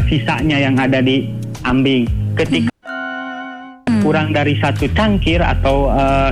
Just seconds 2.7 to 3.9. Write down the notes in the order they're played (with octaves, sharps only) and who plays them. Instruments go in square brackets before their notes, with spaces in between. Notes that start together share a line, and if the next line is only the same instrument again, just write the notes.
[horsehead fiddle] C4 F#5 [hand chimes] E5 F6 F#6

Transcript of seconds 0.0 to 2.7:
sisanya yang ada di ambing ketika